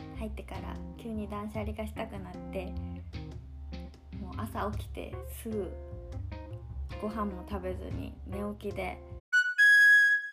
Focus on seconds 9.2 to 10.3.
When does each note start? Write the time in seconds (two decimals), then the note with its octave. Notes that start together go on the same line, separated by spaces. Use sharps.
9.33 F#6
9.58 G#6